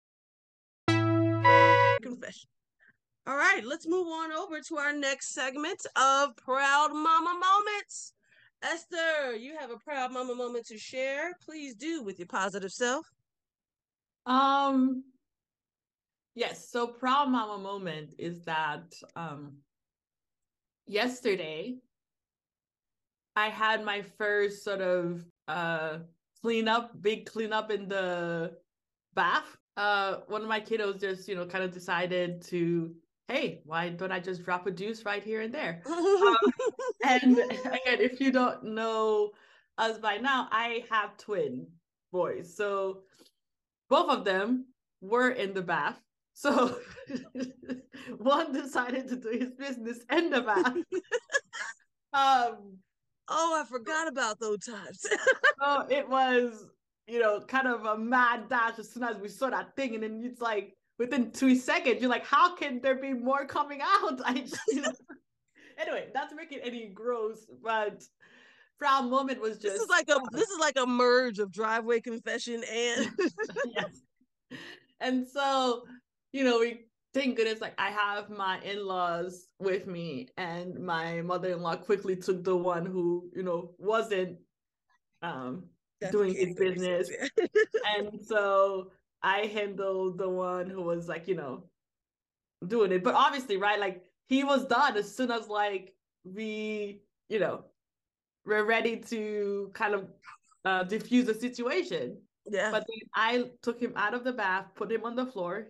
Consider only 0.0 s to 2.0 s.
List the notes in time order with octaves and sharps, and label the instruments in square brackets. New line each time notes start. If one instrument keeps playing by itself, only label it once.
[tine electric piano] A2 [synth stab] E4 E5
[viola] B4 C#5 [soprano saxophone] B5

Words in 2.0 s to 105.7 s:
confession. All right, let's move on over to our next segment of Proud Mama Moments. Esther, you have a proud mama moment to share. Please do with your positive self. Um yes, so proud mama moment is that um yesterday I had my first sort of uh cleanup, big cleanup in the bath. Uh one of my kiddos just, you know, kind of decided to hey, why don't I just drop a deuce right here and there? um, and again, if you don't know us by now, I have twin boys. So both of them were in the bath. So one decided to do his business in the bath. um oh, I forgot about those times. so it was, you know, kind of a mad dash as soon as we saw that thing. And then it's like within two seconds, you're like, how can there be more coming out? I just, you know. anyway, not to make it any gross, but proud moment was just this is like a this is like a merge of driveway confession and yes. And so, you know, we thank goodness like I have my in-laws with me and my mother-in-law quickly took the one who, you know, wasn't um doing his business. and so I handled the one who was like, you know, doing it. But obviously, right, like he was done as soon as like we, you know, we're ready to kind of uh, diffuse the situation. Yeah. But then I took him out of the bath, put him on the floor.